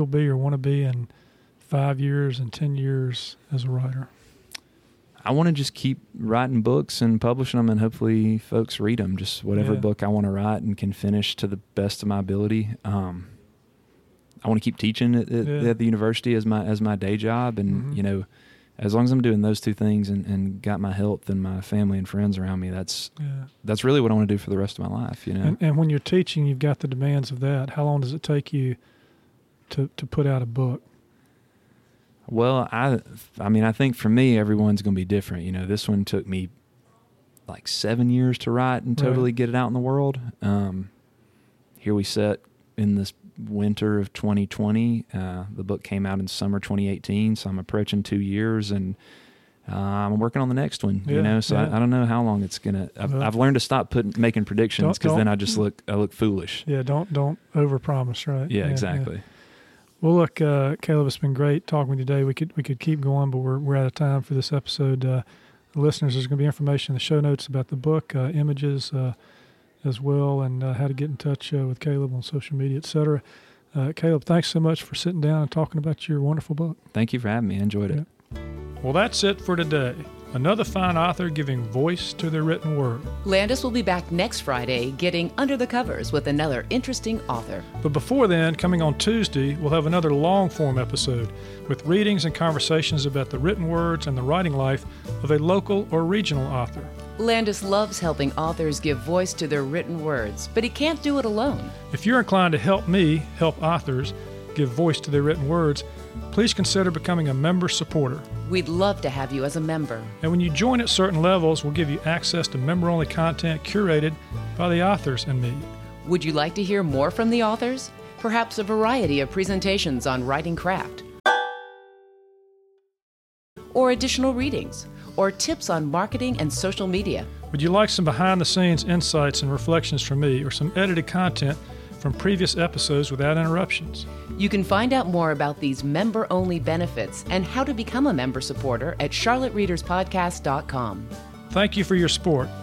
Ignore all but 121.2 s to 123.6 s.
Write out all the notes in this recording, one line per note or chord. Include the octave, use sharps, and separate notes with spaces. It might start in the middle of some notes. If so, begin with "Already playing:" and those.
G4 B4 G#5 A5